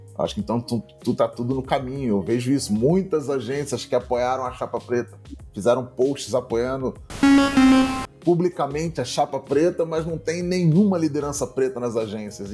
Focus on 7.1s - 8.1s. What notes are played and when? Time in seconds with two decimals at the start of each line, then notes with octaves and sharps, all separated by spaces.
7.23 C#4
7.57 C4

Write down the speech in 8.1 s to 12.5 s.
publicamente a Chapa Preta, mas não tem nenhuma liderança preta nas agências.